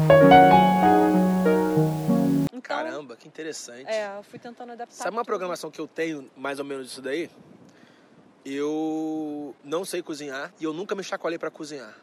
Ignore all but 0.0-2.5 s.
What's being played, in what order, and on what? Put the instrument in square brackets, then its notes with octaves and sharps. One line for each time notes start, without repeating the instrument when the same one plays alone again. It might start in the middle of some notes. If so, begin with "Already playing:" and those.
Already playing: [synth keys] D#3
[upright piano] C#5
[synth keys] F#3 C#4 A#4
[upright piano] F#5
[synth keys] F#3 [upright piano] G#5
[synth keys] D#4 G#4 [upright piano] F#5
[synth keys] F#3
D#4 A#4
D#3
F#3 A#3 C#4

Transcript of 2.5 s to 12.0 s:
Então, Caramba, que interessante. É, eu fui tentando adaptar. Sabe uma programação que eu tenho, mais ou menos isso daí? Eu não sei cozinhar e eu nunca me chacoalhei pra cozinhar.